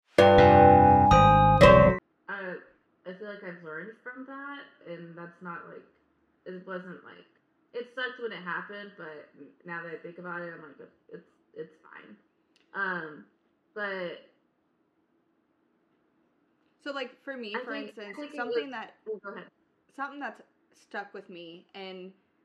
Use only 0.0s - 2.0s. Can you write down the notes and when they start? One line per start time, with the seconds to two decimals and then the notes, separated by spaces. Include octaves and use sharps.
0.18 G2 F4 B4 D5
0.38 F2 C3 G#5
1.11 G#1 C5 D#6
1.61 E1 C2 D3 F#3 C5 D5 B6